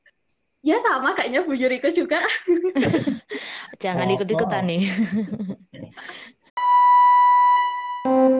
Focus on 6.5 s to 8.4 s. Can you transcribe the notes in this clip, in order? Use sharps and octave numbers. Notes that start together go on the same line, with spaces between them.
B5
C4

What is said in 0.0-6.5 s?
ya sama kayaknya Bu Yurika juga. Jangan oh, ikut-ikutan oh. nih.